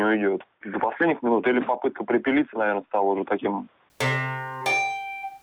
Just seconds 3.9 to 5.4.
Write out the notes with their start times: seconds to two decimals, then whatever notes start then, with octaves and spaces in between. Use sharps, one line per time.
4.00 C3
4.66 G5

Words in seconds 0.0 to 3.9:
уйдет. До последних минут или попытка припилиться, наверное, стала уже таким